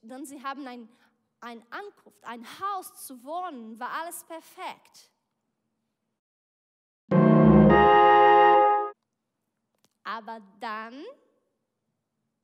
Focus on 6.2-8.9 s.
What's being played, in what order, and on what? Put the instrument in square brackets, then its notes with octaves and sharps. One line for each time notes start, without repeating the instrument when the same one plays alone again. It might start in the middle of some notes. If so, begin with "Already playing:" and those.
[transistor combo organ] D#3 F#3 C5 [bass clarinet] A3
[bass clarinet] C#2
[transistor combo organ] F4 C5 A#5 [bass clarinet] G#4